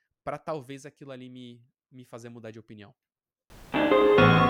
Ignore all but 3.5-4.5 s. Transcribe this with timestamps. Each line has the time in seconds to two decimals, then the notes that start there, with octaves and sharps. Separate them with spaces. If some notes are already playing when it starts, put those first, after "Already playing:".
3.74 D2 D4 D#4
3.91 G#4 C5
4.18 A1 B3 C#6 F6 D#7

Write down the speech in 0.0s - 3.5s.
para talvez aquilo ali me, me fazer mudar de opinião?